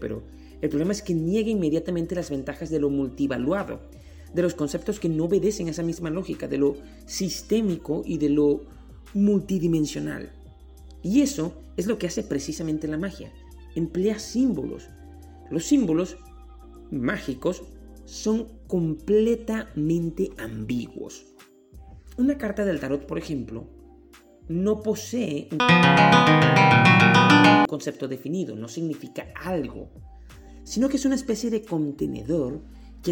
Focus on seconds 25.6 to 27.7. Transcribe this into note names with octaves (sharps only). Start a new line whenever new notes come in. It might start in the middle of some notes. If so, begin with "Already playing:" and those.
Already playing: B3
F3
C#3
G#3
B3
D#3
C3
G3
A#2
F#3
A#2
B3
D4
G#3